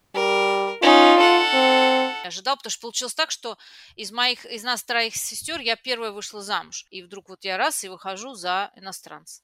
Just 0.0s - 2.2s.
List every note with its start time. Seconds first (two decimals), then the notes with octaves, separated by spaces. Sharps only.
0.15 G3 A#4
0.83 C#4 D#4 F4
1.19 A4 F#5
1.53 C4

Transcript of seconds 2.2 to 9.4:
ожидал, потому что получилось так, что из моих, из нас троих сестер я первая вышла замуж. И вдруг вот я раз и выхожу за иностранца.